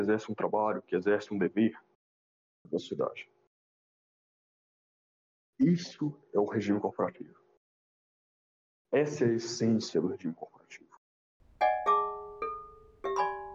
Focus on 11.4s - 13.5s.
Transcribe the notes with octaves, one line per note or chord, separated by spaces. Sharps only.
D5 D#5 F#5 G#5
G#4 E5 A5 D6
A4
G4 E5
D5 G#5 B5 C6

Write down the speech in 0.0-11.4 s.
exerce um trabalho, que exerce um dever na sociedade. Isso é o regime corporativo. Essa é a essência do regime corporativo.